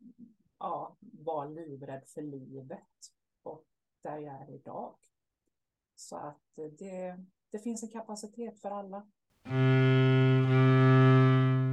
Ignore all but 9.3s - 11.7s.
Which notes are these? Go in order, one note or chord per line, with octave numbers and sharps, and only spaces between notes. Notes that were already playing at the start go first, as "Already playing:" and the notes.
C3
C3